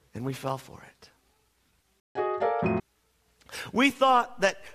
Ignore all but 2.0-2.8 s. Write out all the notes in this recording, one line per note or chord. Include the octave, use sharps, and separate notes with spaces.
F#4 G#4 D#5 F#5 G#5
A4 A#4 D5 F5 G#5 A5
F2 A2 F#3 F4 D#7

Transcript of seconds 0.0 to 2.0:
and we fell for it.